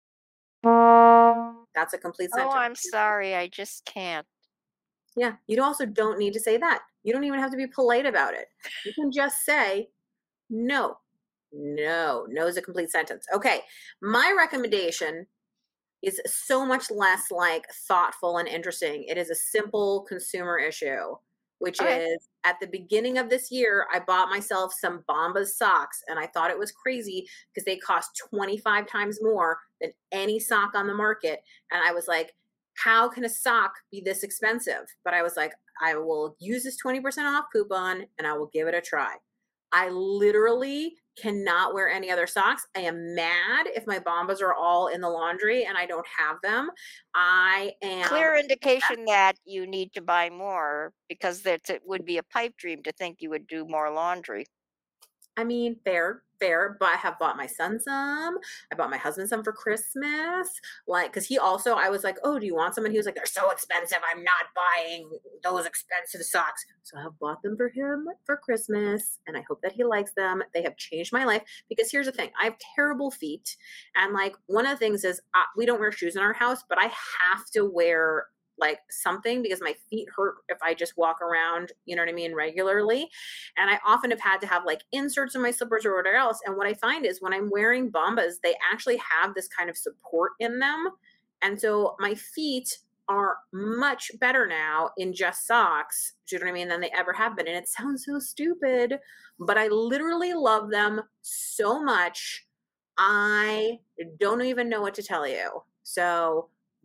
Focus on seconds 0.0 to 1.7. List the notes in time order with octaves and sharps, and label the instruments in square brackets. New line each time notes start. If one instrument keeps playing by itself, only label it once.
[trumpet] A#3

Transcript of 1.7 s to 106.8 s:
That's a complete Oh, sentence. Oh, I'm sorry, I just can't. Yeah. You also don't need to say that. You don't even have to be polite about it. You can just say no. No. No is a complete sentence. Okay. My recommendation is so much less like thoughtful and interesting. It is a simple consumer issue, which Okay. is at the beginning of this year, I bought myself some Bombas socks and I thought it was crazy because they cost 25 times more than any sock on the market. And I was like, how can a sock be this expensive? But I was like, I will use this 20% off coupon and I will give it a try. I literally cannot wear any other socks. I am mad if my bombas are all in the laundry and I don't have them. I am Clear indication that you need to buy more because that it would be a pipe dream to think you would do more laundry. I mean, fair, fair, but I have bought my son some. I bought my husband some for Christmas. Like, because he also, I was like, oh, do you want some? And he was like, they're so expensive. I'm not buying those expensive socks. So I have bought them for him for Christmas, and I hope that he likes them. They have changed my life because here's the thing I have terrible feet. And like, one of the things is uh, we don't wear shoes in our house, but I have to wear like something because my feet hurt if I just walk around, you know what I mean, regularly. And I often have had to have like inserts in my slippers or whatever else. And what I find is when I'm wearing bombas, they actually have this kind of support in them. And so my feet are much better now in just socks, do you know what I mean, than they ever have been. And it sounds so stupid, but I literally love them so much. I don't even know what to tell you. So,